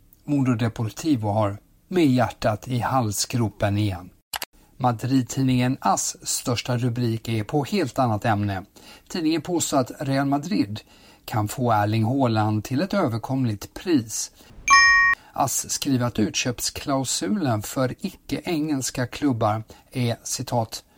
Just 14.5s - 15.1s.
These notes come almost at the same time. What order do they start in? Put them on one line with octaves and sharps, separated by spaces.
D7 C#6 A#6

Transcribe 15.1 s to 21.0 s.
AS skriver att utköpsklausulen för icke-engelska klubbar är citat